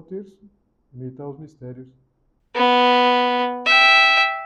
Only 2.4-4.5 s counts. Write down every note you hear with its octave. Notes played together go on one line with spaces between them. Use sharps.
B3
E5 G5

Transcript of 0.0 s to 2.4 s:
o terço meditar os mistérios,